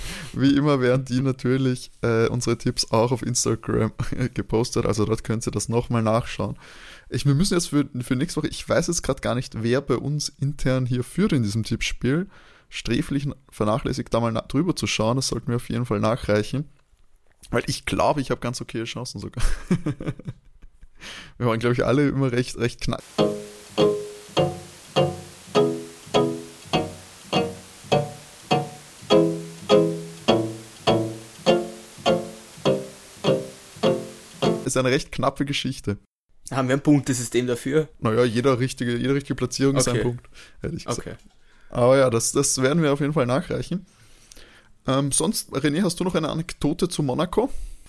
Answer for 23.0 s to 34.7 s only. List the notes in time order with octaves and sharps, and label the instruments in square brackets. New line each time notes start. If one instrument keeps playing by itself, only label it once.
[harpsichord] G#2 D#3 G#3
G#2 D#3 G#3
F#2 D3 F3
F#2 D3 F3
C#3 F#3 B3 E4 G#4
C#3 F#3 B3 E4 G#4
F#2 D#3 F#3 A#3
F#2 D#3 F#3 A#3
D3 F#3 A#3 D4
D3 F#3 A#3 D4
E3 G#3 C4 E4 G#4
E3 G#3 C4 E4 G#4
A#2 F#3 A3 C#4 E4
A#2 F#3 A3 C#4 E4
F3 A3 C#4 F4
F3 A3 C#4 F4
C3 D#3 G3
C3 D#3 G3
C3 F3 A3
C3 F3 A3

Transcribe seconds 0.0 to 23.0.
Wie immer werden die natürlich äh, unsere Tipps auch auf Instagram gepostet, also dort könnt ihr das nochmal nachschauen. Ich, wir müssen jetzt für, für nächste Woche, ich weiß jetzt gerade gar nicht, wer bei uns intern hier führt in diesem Tippspiel. Sträflich vernachlässigt, da mal drüber zu schauen, das sollten wir auf jeden Fall nachreichen. Weil ich glaube, ich habe ganz okay Chancen sogar. wir waren, glaube ich, alle immer recht, recht knapp.